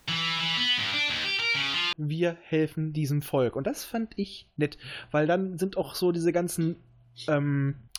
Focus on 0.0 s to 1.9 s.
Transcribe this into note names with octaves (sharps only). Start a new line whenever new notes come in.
E3
E3
B3
G2
D4
D#2
G4
A#4
C#3
F3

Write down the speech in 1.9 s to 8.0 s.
Wir helfen diesem Volk. Und das fand ich nett, weil dann sind auch so diese ganzen, ähm,